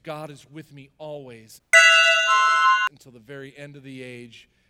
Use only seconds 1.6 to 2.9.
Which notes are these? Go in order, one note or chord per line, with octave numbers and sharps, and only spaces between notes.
E5 F#6 G#6 B6 F7
C6 E6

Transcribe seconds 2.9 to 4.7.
until the very end of the age.